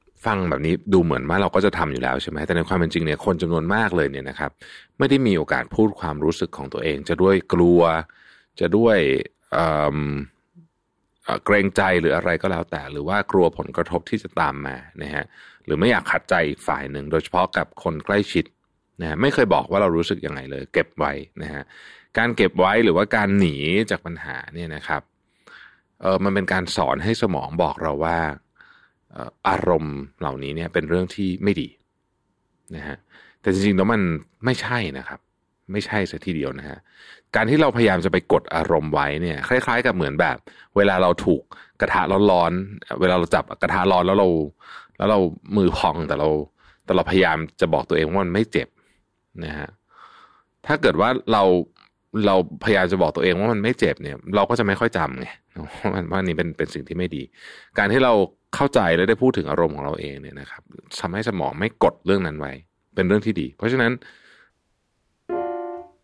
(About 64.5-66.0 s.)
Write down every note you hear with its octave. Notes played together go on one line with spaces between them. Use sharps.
D4 F4 F#4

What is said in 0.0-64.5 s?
ฟังแบบนี้ดูเหมือนว่าเราก็จะทำอยู่แล้วใช่ไหมแต่ในความเป็นจริงเนี่ยคนจำนวนมากเลยเนี่ยนะครับไม่ได้มีโอกาสพูดความรู้สึกของตัวเอง จะด้วยกลัวจะด้วยเกรงใจหรืออะไรก็แล้วแต่ หรือว่ากลัวผลกระทบที่จะตามมานะฮะหรือไม่อยากขัดใจอีกฝ่ายหนึ่ง โดยเฉพาะกับคนใกล้ชิดนะไม่เคยบอกว่าเรารู้สึกยังไงเลย เก็บไว้นะฮะการเก็บไว้หรือว่าการหนีจากปัญหาเนี่ยนะครับเออมันเป็นการสอนให้สมองบอกเราว่าอารมณ์เหล่านี้เนี่ยเป็นเรื่องที่ไม่ดีนะฮะแต่จริงๆแล้วมันไม่ใช่นะครับไม่ใช่สัทีเดียวนะฮะการที่เราพยายามจะไปกดอารมณ์ไว้เนี่ย คล้าย ๆ กับเหมือนแบบเวลาเราถูกกระทะร้อนๆเวลาเราจับกระทะร้อนแล้วเราแล้วเรามือพองแต่เราแต่เราพยายามจะบอกตัวเองว่ามันไม่เจ็บนะฮะถ้าเกิดว่าเราเราพยายามจะบอกตัวเองว่ามันไม่เจ็บเนี่ย เราก็จะไม่ค่อยจำไงว่านี่เป็นเป็นสิ่งที่ไม่ดีการที่เราเข้าใจและได้พูดถึงอารมณ์ของเราเองเนี่ยนะครับทำให้สมองไม่กดเรื่องนั้นไว้เป็นเรื่องที่ดี เพราะฉะนั้น